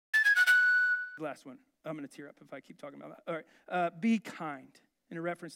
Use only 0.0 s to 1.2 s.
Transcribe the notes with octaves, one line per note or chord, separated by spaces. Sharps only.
A6
G#6
F#6
F#6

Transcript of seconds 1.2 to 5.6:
to last one. I'm going to tear up if I keep talking about that. All right. Uh, be kind in a reference